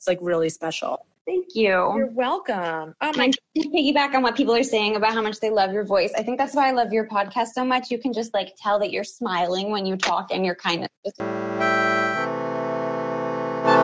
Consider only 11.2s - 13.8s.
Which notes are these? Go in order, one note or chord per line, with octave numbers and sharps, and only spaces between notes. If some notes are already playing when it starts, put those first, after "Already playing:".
Already playing: A2 G3
E5 G5
C3 E3 A3
A5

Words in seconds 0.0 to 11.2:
It's like really special. Thank you. You're welcome. Oh my to piggyback on what people are saying about how much they love your voice i think that's why i love your podcast so much. You can just like tell that you're smiling when you talk and your kindness just